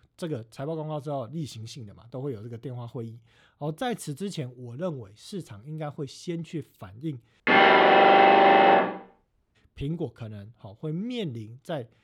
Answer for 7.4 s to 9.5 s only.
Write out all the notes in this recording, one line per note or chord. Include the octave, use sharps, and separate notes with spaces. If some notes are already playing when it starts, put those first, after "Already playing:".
B2 G3